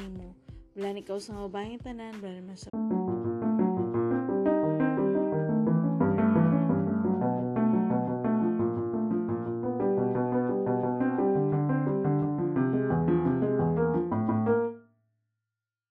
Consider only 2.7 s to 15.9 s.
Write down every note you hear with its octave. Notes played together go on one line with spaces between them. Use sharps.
A3
F#3
A#2
A#2
A3
F#3
A#2
A#2
C4
G3
D#4
D#3
C4
G3
D#4
D#3
A3
E3
C#4
G2
A3
E3
C#4
G2
A3
F#3
B2
B2
A3
F#3
B2
B2
A3
F3
A#2
A#2
A3
F3
A#2
A#2
B3
G3
B2
B2
B3
G3
B2
B2
C4
G3
D3
D3
C4
G3
D3
D3
F3
C3
G#3
E2
F3
C3
G#3
E2
A#3
F3
A2
A2
A#3